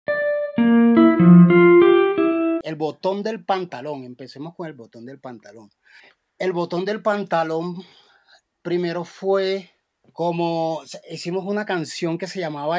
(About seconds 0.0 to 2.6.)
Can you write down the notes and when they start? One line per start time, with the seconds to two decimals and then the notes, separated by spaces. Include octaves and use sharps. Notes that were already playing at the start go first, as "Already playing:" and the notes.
0.08 D5
0.58 A#3
0.97 E4
1.19 F3
1.50 F4
1.82 G4
2.18 E4